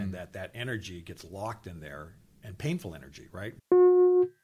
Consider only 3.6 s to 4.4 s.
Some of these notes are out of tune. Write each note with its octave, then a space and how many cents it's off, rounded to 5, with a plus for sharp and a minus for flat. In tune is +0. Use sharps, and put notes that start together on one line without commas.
F#4 -40